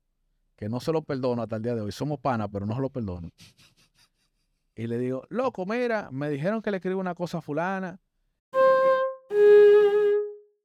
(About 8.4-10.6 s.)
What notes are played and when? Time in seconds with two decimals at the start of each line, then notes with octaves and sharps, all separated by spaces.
8.56 C5
9.34 G#4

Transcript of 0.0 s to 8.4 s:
que no se lo perdono hasta el día de hoy. Somos panas, pero no se lo perdono. Y le digo, loco, mira, me dijeron que le escribo una cosa a fulana.